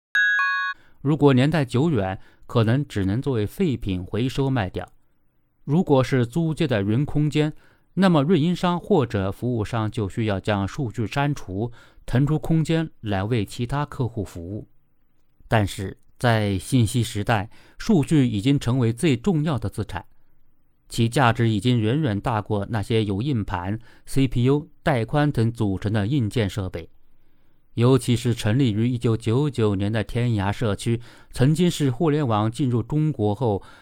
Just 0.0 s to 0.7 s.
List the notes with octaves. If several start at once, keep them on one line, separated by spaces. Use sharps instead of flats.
F#6 G#6
C#6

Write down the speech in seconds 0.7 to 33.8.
如果年代久远，可能只能作为废品回收卖掉。如果是租借的云空间，那么，运营商或者服务商就需要将数据删除，腾出空间来为其他客户服务。但是在信息时代，数据已经成为最重要的资产，其价值已经远远大过那些由硬盘、CPU、带宽等组成的硬件设备。尤其是成立于1999年的天涯社区，曾经是互联网进入中国后